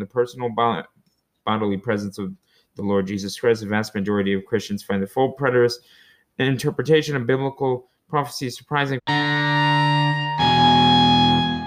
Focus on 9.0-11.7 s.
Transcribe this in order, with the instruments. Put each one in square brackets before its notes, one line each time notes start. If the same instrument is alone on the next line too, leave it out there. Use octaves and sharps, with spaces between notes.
[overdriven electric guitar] D3 [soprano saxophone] A#5
[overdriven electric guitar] E2 B2 [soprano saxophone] G#5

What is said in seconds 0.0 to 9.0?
the personal bodily presence of the Lord Jesus Christ. The vast majority of Christians find the full preterist interpretation of biblical prophecy surprising